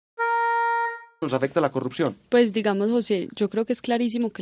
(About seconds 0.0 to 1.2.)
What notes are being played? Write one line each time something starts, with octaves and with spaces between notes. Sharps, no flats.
A#4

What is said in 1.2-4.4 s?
nos afecta la corrupción? Pues digamos, José, yo creo que es clarísimo que